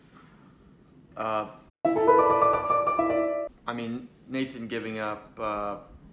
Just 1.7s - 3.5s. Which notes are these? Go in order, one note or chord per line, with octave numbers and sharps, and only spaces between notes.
E4 E5
A4 A5
B4 B5
D5 D6
D5 D6
D5 D6
D5 D6
D5 D6
D5 D6
E4 E5
D5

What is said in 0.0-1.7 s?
uh,